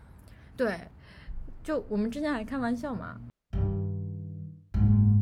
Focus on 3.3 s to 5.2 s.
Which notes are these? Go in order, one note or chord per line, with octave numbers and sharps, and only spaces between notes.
G2 D#3
F#1 G#2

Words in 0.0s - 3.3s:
对，就我们之前还开玩笑嘛，